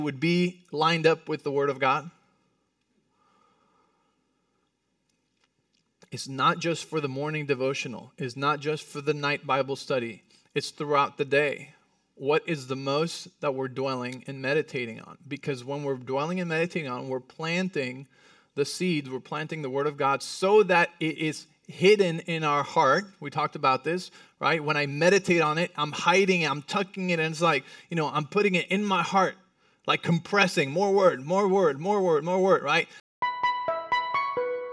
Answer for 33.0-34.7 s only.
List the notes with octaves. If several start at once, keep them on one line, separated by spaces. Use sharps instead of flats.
B5
B5
E5
B5
C#6
B4